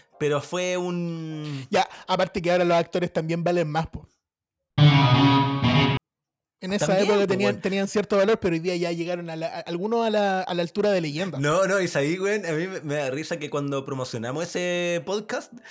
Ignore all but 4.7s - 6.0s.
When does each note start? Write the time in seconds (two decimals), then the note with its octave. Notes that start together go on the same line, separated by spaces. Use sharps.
4.78 D3
4.89 C#3
5.01 B2
5.14 C#3
5.64 B2
5.74 C#3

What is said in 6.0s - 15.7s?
En esa época tenían, tenían cierto valor, pero hoy día ya llegaron a, algunos a la, altura de leyenda. No, no, y ahí, güey, a mí me, da risa que cuando promocionamos ese podcast,